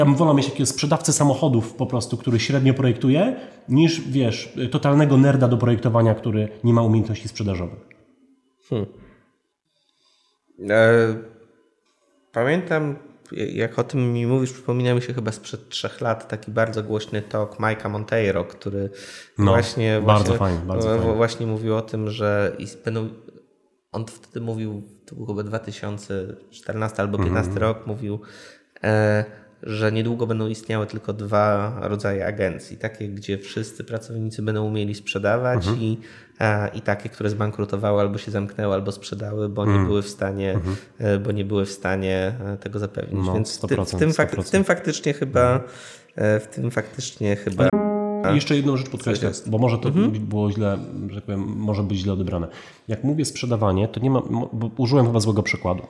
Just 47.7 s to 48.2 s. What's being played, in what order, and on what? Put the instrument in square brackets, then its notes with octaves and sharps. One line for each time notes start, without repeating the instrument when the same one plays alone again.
[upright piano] G#3